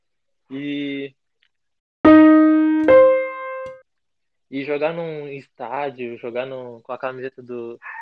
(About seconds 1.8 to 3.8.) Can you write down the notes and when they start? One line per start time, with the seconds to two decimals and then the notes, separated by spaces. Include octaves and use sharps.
2.05 D#4
2.88 C5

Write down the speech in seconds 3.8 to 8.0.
e jogar num estádio, jogar no, com a camiseta do,